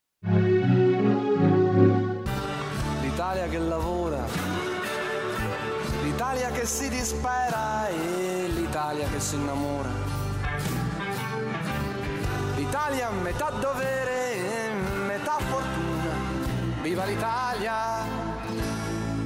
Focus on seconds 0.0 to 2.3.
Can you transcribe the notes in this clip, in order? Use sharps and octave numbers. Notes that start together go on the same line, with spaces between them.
G#2 F3 G#3 F#4
B2 F#3 C#4
A#2 G#3 C#4 G#4
G#2 D#3 F#3 C#4 F#4
G#2 F3 A#3 C#4